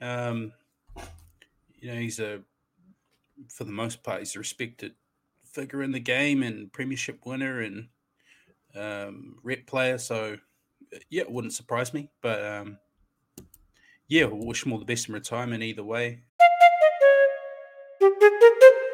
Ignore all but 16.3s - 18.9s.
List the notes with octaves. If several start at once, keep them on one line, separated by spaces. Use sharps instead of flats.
F5
F5
D#5
C#5
G4
G#4
A#4
C5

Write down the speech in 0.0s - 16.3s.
Um, you know, he's a for the most part he's a respected figure in the game and premiership winner and um, rep player. So, yeah, it wouldn't surprise me. But um, yeah, we'll wish him all the best in retirement either way.